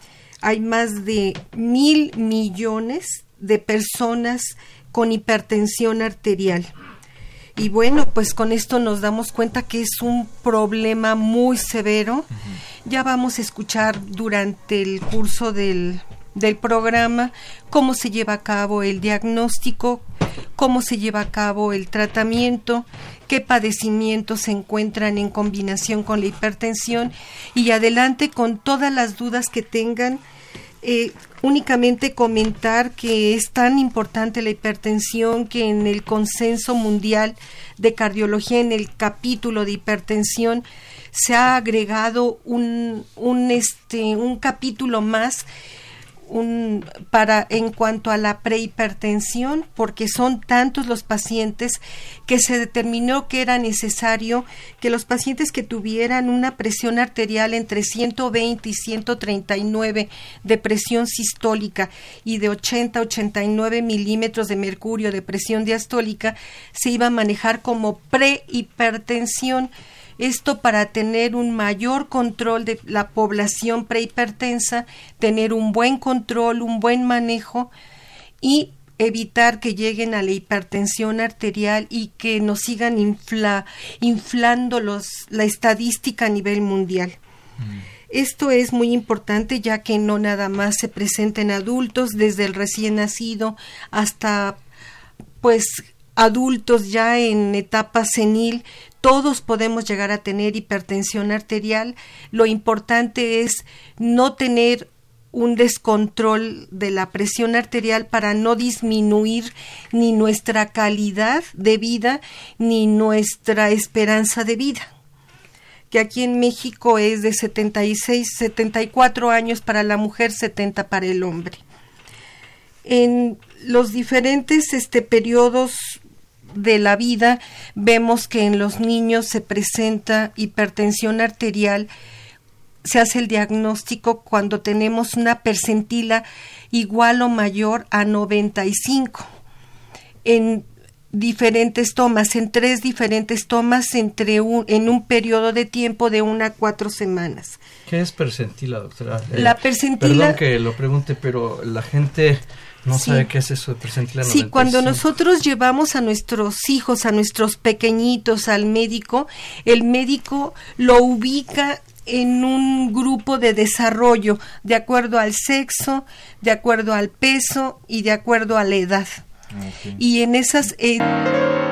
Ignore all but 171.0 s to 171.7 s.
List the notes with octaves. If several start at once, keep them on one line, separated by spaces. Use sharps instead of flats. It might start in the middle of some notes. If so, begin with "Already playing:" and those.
Already playing: G2 D#3 A#3 C#4 F5
C5
C#5
C5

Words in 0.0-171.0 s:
Hay más de mil millones de personas con hipertensión arterial. Y bueno, pues con esto nos damos cuenta que es un problema muy severo. Ya vamos a escuchar durante el curso del, del programa cómo se lleva a cabo el diagnóstico, cómo se lleva a cabo el tratamiento, qué padecimientos se encuentran en combinación con la hipertensión y adelante con todas las dudas que tengan. Eh, únicamente comentar que es tan importante la hipertensión que en el consenso mundial de cardiología, en el capítulo de hipertensión, se ha agregado un, un, este, un capítulo más un, para en cuanto a la prehipertensión, porque son tantos los pacientes que se determinó que era necesario que los pacientes que tuvieran una presión arterial entre 120 y 139 de presión sistólica y de 80 a 89 milímetros de mercurio de presión diastólica se iba a manejar como prehipertensión esto para tener un mayor control de la población prehipertensa, tener un buen control, un buen manejo y evitar que lleguen a la hipertensión arterial y que nos sigan inflando los, la estadística a nivel mundial. Mm. Esto es muy importante ya que no nada más se presenta en adultos, desde el recién nacido hasta pues adultos ya en etapa senil, todos podemos llegar a tener hipertensión arterial. Lo importante es no tener un descontrol de la presión arterial para no disminuir ni nuestra calidad de vida ni nuestra esperanza de vida que aquí en México es de 76, 74 años para la mujer, 70 para el hombre. En los diferentes este, periodos de la vida vemos que en los niños se presenta hipertensión arterial, se hace el diagnóstico cuando tenemos una percentila igual o mayor a 95 en diferentes tomas, en tres diferentes tomas entre un, en un periodo de tiempo de una a cuatro semanas. ¿Qué es percentila, doctora? La percentila... Perdón que lo pregunte, pero la gente no sabe qué es eso de Sí, cuando nosotros llevamos a nuestros hijos, a nuestros pequeñitos al médico, el médico lo ubica en un grupo de desarrollo de acuerdo al sexo, de acuerdo al peso y de acuerdo a la edad. Y en esas, eh,